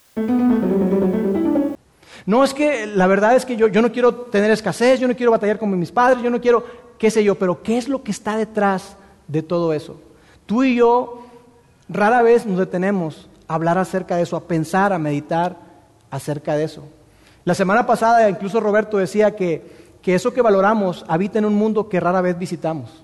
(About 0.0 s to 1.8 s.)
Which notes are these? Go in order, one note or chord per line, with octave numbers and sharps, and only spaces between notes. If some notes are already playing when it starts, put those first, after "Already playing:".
A3
B3
B3
A3
F#3
G3
F#3
G3
F#3
A3
G3
E4
D4
C#4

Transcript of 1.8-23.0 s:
No es que la verdad es que yo, yo no quiero tener escasez, yo no quiero batallar como mis padres, yo no quiero, qué sé yo, pero ¿qué es lo que está detrás de todo eso? Tú y yo rara vez nos detenemos a hablar acerca de eso, a pensar, a meditar acerca de eso. La semana pasada incluso Roberto decía que, que eso que valoramos habita en un mundo que rara vez visitamos.